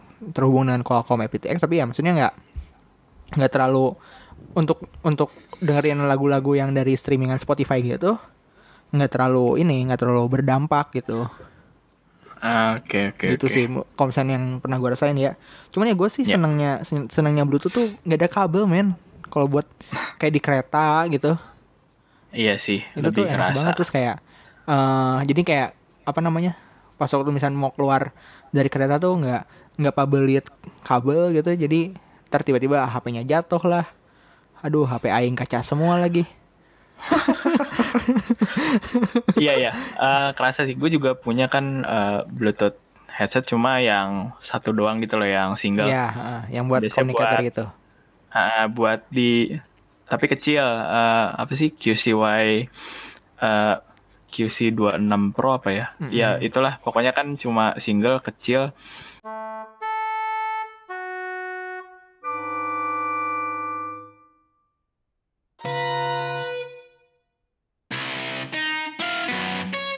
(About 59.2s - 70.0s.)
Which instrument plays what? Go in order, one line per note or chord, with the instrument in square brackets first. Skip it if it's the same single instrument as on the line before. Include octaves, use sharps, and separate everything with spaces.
[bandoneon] A3
A4
F#4
[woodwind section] G#2 D4 B4 D6
[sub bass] C#3 [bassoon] F4 [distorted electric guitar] B4 [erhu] A#5
[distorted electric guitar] C2
D#4
E4 F5
F#2 B3
C#5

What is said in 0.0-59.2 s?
terhubung dengan Qualcomm aptX tapi ya maksudnya nggak nggak terlalu untuk untuk dengerin lagu-lagu yang dari streamingan Spotify gitu nggak terlalu ini nggak terlalu berdampak gitu ah, Oke oke Gitu okay. sih misalnya yang pernah gue rasain ya Cuman ya gue sih yeah. senangnya Senangnya Bluetooth tuh nggak ada kabel men Kalau buat kayak di kereta gitu Iya sih Itu tuh enak kerasa. banget Terus kayak uh, Jadi kayak Apa namanya Pas waktu misalnya mau keluar Dari kereta tuh nggak nggak lihat kabel gitu Jadi Ntar tiba-tiba HP-nya jatuh lah aduh HP aing kaca semua lagi iya iya, uh, kerasa sih. Gue juga punya kan uh, Bluetooth headset cuma yang satu doang gitu loh, yang single. Iya, uh, yang buat komunikator gitu. Uh, buat di tapi kecil. Uh, apa sih QCY uh, QC26 Pro apa ya? Mm -hmm. Ya itulah. Pokoknya kan cuma single kecil